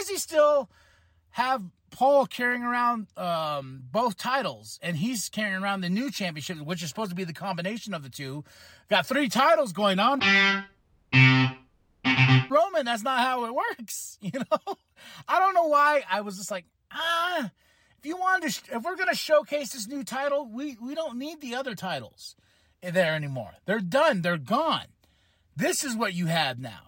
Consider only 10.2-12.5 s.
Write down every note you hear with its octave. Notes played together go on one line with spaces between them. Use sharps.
G3
C3
C3
C3
C3